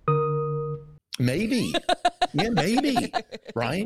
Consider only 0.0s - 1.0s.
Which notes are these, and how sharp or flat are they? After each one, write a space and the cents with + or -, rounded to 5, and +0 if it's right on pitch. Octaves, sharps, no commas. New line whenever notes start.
D3 +0 A#4 +0 D#6 +0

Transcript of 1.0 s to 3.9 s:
Maybe. yeah, maybe. Right.